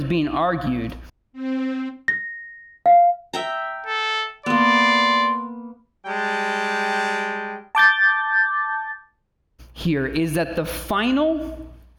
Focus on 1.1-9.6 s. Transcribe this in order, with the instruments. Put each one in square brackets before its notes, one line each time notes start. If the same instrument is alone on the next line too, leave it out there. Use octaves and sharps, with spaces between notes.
[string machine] C4
[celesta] A#6
F5
[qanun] E5 G5 A#5
[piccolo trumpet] A4
[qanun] A#3 B3 [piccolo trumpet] D5 [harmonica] C6
[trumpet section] G3 G#3 G5 A5
[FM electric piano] A5 D6 G6 A6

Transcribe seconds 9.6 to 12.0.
here is that the final,